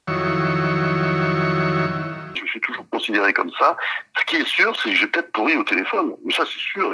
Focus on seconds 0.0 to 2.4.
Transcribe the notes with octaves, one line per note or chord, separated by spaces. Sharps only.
F2 D#3 F#3 E4 C#5